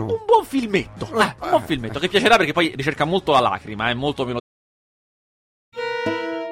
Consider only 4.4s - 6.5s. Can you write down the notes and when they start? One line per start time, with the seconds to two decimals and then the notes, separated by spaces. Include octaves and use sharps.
5.75 A#4 B4
6.06 E4